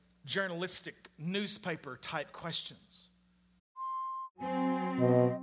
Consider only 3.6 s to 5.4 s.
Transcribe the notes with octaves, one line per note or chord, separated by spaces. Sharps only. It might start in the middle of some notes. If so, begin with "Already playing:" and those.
C6
F#3 C4 G#5
B2 D#5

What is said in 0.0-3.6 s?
journalistic newspaper type questions